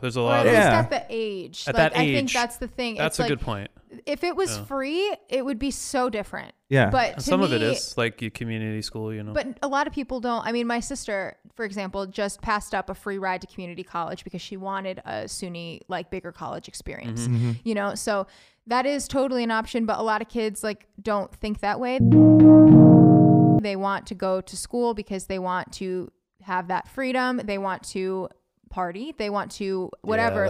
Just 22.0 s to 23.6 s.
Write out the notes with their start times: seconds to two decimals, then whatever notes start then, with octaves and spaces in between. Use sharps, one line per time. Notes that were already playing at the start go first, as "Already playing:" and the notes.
Already playing: A#2 F#3 A#3
22.12 D#4
22.40 D#4
22.67 C#3 F3 A#3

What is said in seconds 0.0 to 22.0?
There's a lot or lot at of least Yeah. at the age. At like, that I think that's the thing. that's it's a like, good point. If it was Yeah. free, it would be so different. yeah, But And to some of it is like community school, you know. But a lot of people don't. I mean, my sister, for example, just passed up a free ride to community college because she wanted a SUNY like bigger college experience. Mm-hmm. You know, so that is totally an option. But a lot of kids like don't think that way.